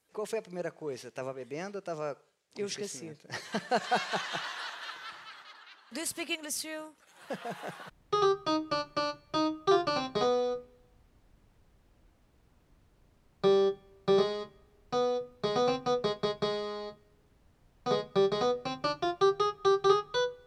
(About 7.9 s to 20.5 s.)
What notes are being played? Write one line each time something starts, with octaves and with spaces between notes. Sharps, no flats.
G#4
G4
D#4
D4
D4
D#4
G4
F4
D4
C4
G#3
B3
G3
G3
G#3
B3
G#3
B3
C4
B3
G#3
G#3
G#3
B3
G#3
G3
G#3
B3
C4
D4
F4
G4
G#4
G4
G4
G#4
B4